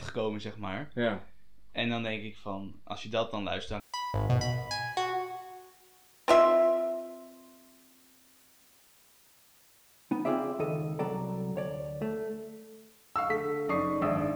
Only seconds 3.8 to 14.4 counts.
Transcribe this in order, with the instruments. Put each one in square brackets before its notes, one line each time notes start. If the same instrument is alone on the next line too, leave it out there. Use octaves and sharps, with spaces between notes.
[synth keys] B5
G#1
B2
B5
G#5
F#4
[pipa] C4 F4 E5
[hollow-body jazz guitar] B3 D#4
C4 C#4 F4 G#4 D5 E5
C#2 D#3 A4 D#5
C2 F#3 B3 A4 D5 A#5
D2 C#5 D5
A3
[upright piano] F5 C#6 E6
D3 A3 B6
F#1 D#4 D5 C#6 D#6 C7
G#1 D4 E5 D#6 E6